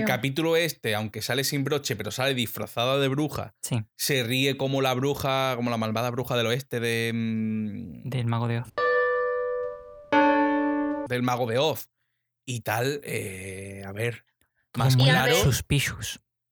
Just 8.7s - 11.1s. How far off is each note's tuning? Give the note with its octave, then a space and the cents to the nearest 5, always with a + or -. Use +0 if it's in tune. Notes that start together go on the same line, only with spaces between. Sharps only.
B4 +0 D5 +0
D4 +0 A4 +5 C#5 +0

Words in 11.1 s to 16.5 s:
del mago de Oz. Y tal, eh, a ver, más claro. suspicious